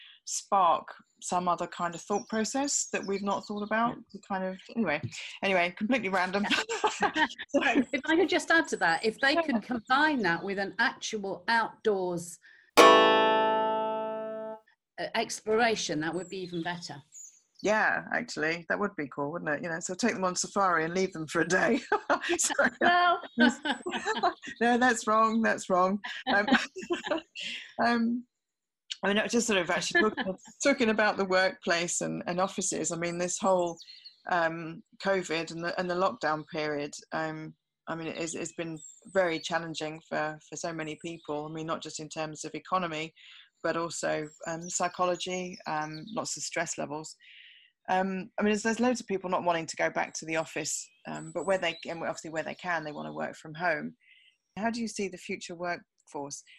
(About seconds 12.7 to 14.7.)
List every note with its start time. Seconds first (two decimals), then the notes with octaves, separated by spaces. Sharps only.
12.77 C#3 E3 G3 A3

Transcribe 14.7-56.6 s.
uh, exploration that would be even better Yeah, actually, that would be cool, wouldn't it? You know, so take them on safari and leave them for a day. well, no, that's wrong. That's wrong. Um, um, I mean, just sort of actually talking, talking about the workplace and, and offices. I mean, this whole um, COVID and the, and the lockdown period. Um, I mean, it's, it's been very challenging for, for so many people. I mean, not just in terms of economy, but also um, psychology, um, lots of stress levels. Um, I mean, there's, there's, loads of people not wanting to go back to the office, um, but where they and obviously where they can, they want to work from home. How do you see the future workforce